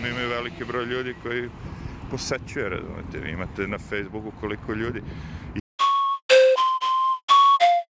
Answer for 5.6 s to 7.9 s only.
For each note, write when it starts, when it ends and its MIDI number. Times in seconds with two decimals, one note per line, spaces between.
5.80 6.13 85
6.30 6.56 72
6.57 6.77 84
6.81 7.13 84
7.29 7.55 85
7.60 7.78 77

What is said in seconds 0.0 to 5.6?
oni imaju veliki broj ljudi koji posećuje, razumete, vi imate na Facebooku koliko ljudi i